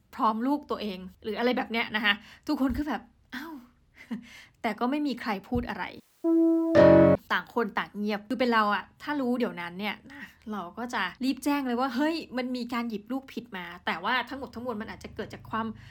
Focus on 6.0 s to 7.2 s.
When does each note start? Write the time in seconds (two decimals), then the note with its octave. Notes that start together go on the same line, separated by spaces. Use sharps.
6.24 E4
6.75 F#2 C#3 F#3 D5 D#5